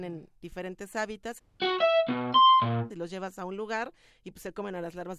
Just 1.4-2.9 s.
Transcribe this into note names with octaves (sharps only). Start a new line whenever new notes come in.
F#4
E5
B2
C6
A#2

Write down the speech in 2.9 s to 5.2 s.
y los llevas a un lugar y pues se comen a las larvas